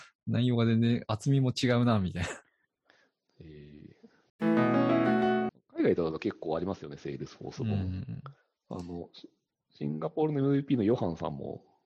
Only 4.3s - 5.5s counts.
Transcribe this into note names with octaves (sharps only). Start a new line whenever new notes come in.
E3 A3
B2
C#4
E4
A3 F#4
F#4